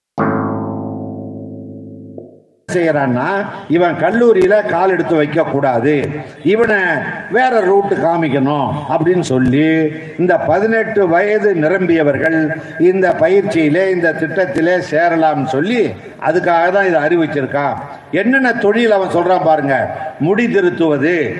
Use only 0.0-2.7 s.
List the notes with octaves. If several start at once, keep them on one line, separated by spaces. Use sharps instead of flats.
G#1 F#2 A2